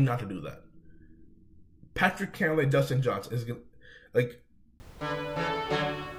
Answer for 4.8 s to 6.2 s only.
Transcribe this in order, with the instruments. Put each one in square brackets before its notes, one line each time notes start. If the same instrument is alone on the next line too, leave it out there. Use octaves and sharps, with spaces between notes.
[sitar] D3 [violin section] B4
[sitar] C#3 E3 [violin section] A4
[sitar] D3 F#3 [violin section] F#4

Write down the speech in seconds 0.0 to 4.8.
not to do that. Patrick Cantlay, Dustin Johnson is gonna like.